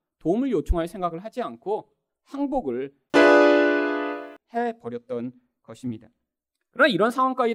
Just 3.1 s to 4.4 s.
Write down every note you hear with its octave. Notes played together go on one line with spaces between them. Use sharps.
D4 F4 G#4 B4 D5 E5